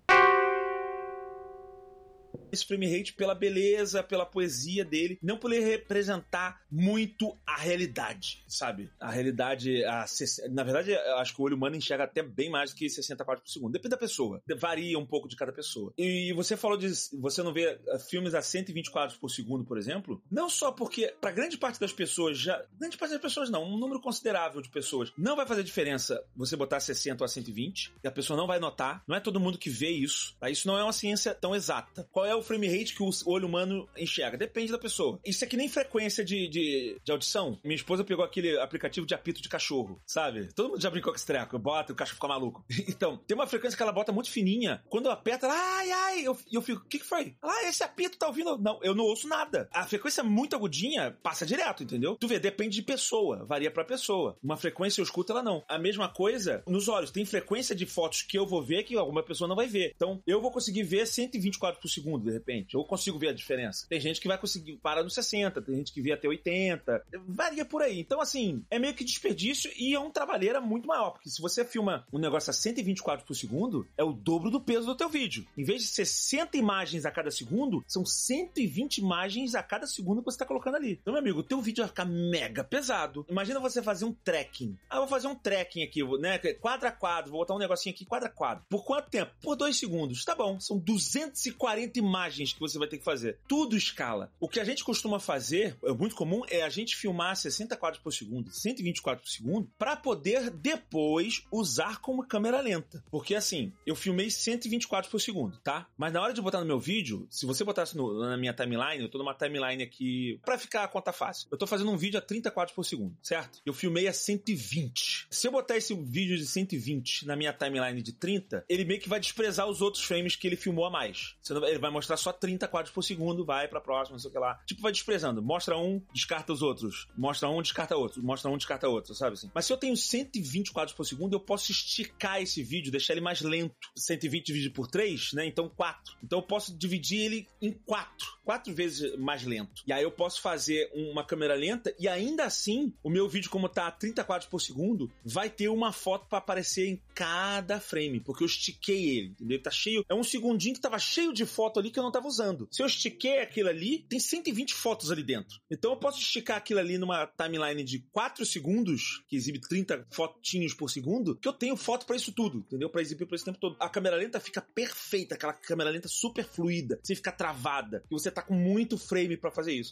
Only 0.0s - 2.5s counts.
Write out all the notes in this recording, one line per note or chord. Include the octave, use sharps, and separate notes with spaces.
F#4 G4 C5